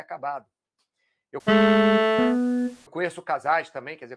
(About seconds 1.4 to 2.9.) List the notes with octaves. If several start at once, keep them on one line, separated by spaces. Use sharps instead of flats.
G#3 A3
B3